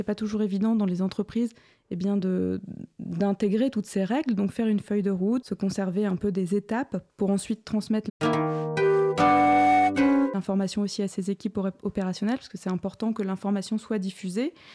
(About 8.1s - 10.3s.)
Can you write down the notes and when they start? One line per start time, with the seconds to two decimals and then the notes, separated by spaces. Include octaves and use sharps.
8.21 D#3 A#3 E4
8.33 D#3
8.77 G4 B4 G5
9.18 G2 B3 D4 F#5
9.96 C#4 B4 C5 F#5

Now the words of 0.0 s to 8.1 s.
pas toujours évident dans les entreprises eh bien d'intégrer toutes ces règles. Donc faire une feuille de route, se conserver un peu des étapes pour ensuite transmettre